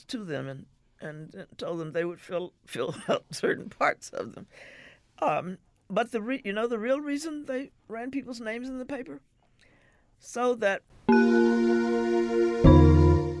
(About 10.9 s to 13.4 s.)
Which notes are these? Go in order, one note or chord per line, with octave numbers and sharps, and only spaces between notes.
A#3 F4 A#4 F#6
E2 D3 D#4 B5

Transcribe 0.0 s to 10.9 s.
to them and, and told them they would fill fill out certain parts of them. Um, but the re- you know the real reason they ran people's names in the paper, so that